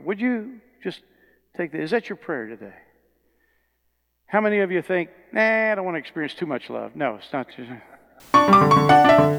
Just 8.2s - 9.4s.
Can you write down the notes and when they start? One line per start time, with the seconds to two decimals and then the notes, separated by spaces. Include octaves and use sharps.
8.34 D4 C#6
8.48 G3 D6
8.61 D3
8.71 C#6
8.76 D3
8.89 D4 F#5
9.04 D4 E5
9.18 D3